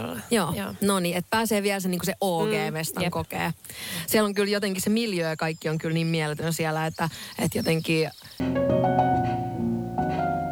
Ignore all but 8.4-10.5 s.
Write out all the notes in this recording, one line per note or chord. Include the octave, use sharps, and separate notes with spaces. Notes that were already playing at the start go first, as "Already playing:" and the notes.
Already playing: F2 C3 F#3
C#5
F2 C3 F#3 D#5
F#5
F#5
A#1 A#2 F3
A#1 A#2 F3
F2 D#3 F#3 F#5
F5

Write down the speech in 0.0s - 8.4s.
olla. Joo. Joo. No niin, että pääsee vielä se, niin kuin se OG-mestan Mm, kokee. Siellä on kyllä jotenkin se miljö ja kaikki on kyllä niin mieletön siellä, että, että jotenkin